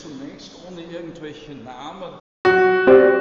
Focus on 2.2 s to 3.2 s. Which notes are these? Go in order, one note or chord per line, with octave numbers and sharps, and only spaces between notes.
F#3 F#4
C4 G4 D5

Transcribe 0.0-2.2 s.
zunächst, ohne irgendwelche Namen